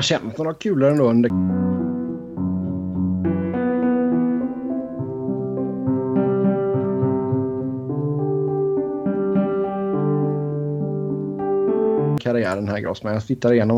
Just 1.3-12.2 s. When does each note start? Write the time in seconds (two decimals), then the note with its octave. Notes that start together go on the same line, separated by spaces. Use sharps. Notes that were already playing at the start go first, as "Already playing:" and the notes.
Already playing: F#2
1.50 B3
1.79 E3
2.08 E3
2.37 F#2
2.67 F#2
2.95 F#2
3.25 E3
3.54 B3
3.82 B3
4.12 E3
4.41 C4
4.70 E4
4.99 C3
5.28 G3
5.57 C4
5.87 C3
6.16 G3
6.44 G3
6.74 C3
7.02 C3
7.32 C3
7.61 C3
7.89 D3
8.19 G4
8.48 G4
8.77 D4
9.06 G3
9.35 G3
9.64 G4
9.93 D3
10.22 D4
10.52 D3
10.80 G3
11.10 D4
11.39 G4
11.68 A3
11.97 D3